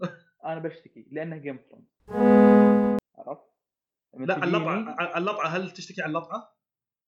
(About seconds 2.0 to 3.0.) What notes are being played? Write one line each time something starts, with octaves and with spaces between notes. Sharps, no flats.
G#3 B3